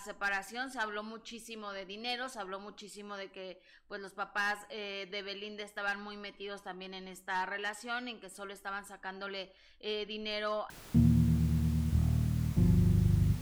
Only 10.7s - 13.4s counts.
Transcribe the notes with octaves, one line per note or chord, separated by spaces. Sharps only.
D#2 A#2 E3 A#3
D#1
D1 G1 B2 F3